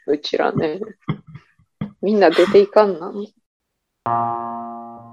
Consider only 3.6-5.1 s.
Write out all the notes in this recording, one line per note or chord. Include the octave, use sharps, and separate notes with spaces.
A#2